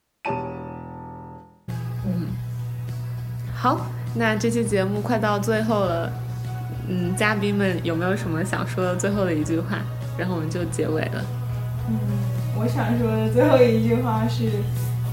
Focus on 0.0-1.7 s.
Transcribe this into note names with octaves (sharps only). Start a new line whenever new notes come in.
E1 B3 G4 C#5 A5 D#7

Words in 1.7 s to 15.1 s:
嗯，好，那这期节目快到最后了，嗯，嘉宾们有没有什么想说的最后的一句话？然后我们就结尾了。嗯，我想说的最后一句话是，